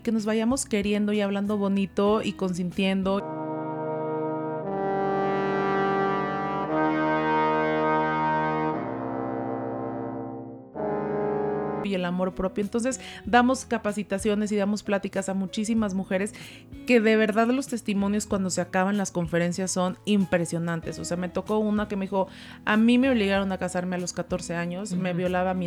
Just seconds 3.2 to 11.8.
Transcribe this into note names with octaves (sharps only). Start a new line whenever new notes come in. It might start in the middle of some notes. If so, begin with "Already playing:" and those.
Already playing: C3 D#3 A#3 D#4 A#4
D#2 D3 G3
D#2 D#3 A#3 D#4
C2 A#2 G3 C4
D#2 D3 G#3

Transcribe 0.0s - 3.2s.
que nos vayamos queriendo y hablando bonito y consintiendo